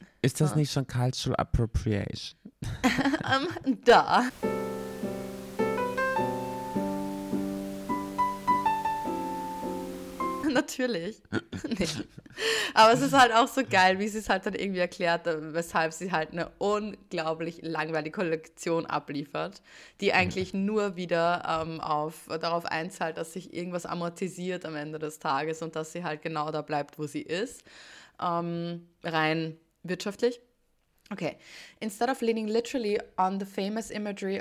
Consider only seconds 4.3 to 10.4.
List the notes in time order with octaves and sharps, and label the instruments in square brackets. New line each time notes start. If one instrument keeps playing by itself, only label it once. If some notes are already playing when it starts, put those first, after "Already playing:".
[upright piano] B2 G3 C4 [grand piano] A4
[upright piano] B2 G3 C4
[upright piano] B2 G3 C4 [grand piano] A4
[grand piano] B4
C5
[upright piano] B2 G3 C4 [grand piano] A5
[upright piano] G2 D3 G3 D4
G2 D3 G3 D4
[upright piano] G2 D3 G3 D4 [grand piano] B5
[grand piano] B5
[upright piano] G2 D3 G3 D4 [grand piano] B5
[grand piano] A5
A5
[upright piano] F#2 F#3 C4 E4
F#2 F#3 C4 E4
[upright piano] F#3 C4 E4 [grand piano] C6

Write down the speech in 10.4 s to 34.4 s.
natürlich. nee. Aber es ist halt auch so geil, wie sie es halt dann irgendwie erklärt, äh, weshalb sie halt eine unglaublich langweilige Kollektion abliefert, die eigentlich nur wieder ähm, auf, darauf einzahlt, dass sich irgendwas amortisiert am Ende des Tages und dass sie halt genau da bleibt, wo sie ist. Ähm, rein wirtschaftlich. Okay. Instead of leaning literally on the famous imagery